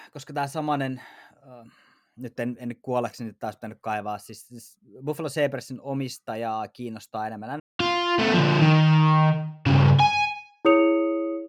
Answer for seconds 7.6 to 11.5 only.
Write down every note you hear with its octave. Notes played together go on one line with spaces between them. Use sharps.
F4
A3 B3
D3 F3
D#3
G2 C#3
G#5
E4 G#4 C#5 D#6 C#7 F7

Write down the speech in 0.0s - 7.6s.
koska tämä samanen, äh, nyt en, en kuolleksi nyt taas pitänyt kaivaa, siis, siis Buffalo Sabresin omistajaa kiinnostaa enemmän